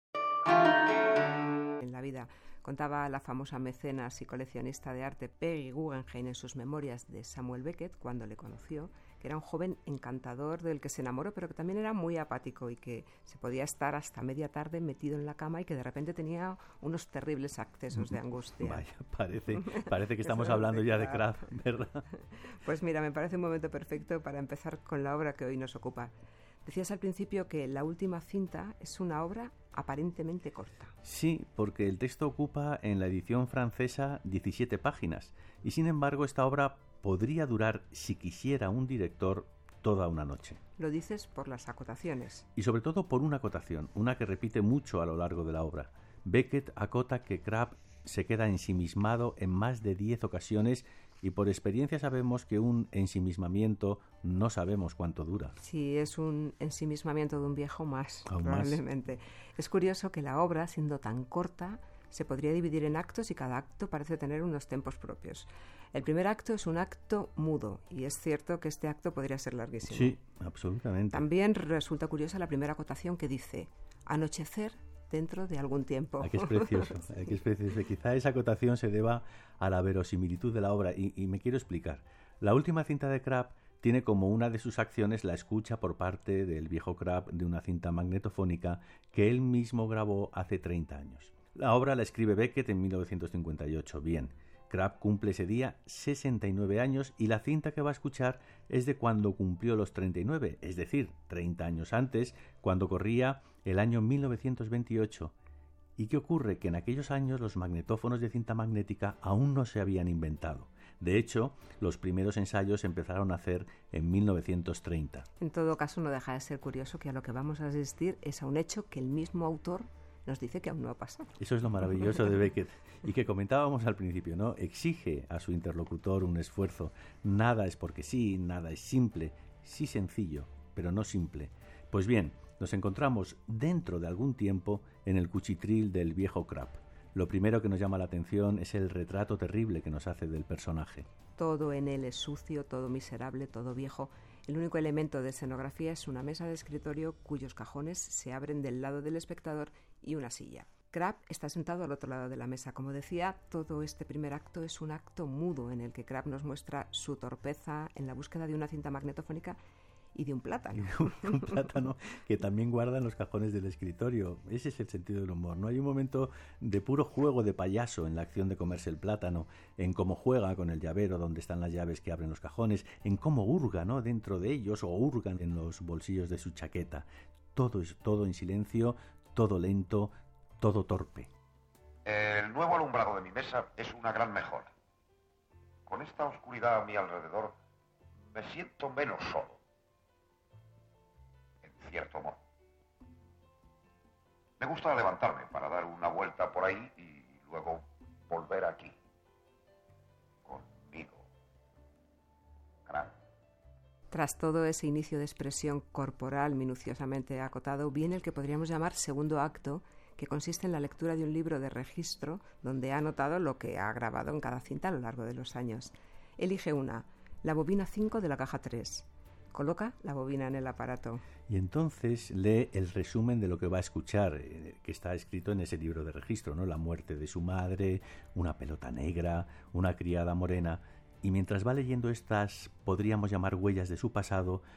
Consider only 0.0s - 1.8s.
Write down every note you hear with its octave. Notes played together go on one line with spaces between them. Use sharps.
D5
E3 A3 F4 G4
D#4
F#3 A3 C#4
D3